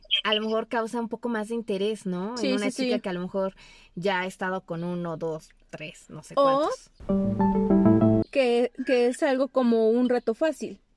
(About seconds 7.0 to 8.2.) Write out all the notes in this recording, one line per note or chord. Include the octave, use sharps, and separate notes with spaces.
G3 D5
A2
G3 A5
G3 A4
G3 E4
A2 E4
A2 E5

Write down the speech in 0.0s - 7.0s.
a lo mejor causa un poco más de interés, ¿no? Sí, en una sí, chica que a lo mejor ya ha estado con uno, dos, tres, no sé O cuántos.